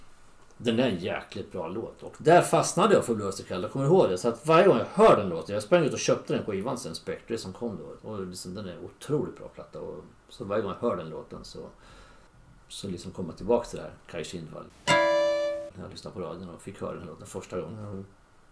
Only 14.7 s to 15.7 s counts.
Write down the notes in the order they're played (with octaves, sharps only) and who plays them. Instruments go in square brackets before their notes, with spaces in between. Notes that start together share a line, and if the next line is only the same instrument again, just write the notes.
[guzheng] E4 F5 B5 [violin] D5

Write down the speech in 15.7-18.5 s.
När jag lyssnade på radion och fick höra den låten första gången.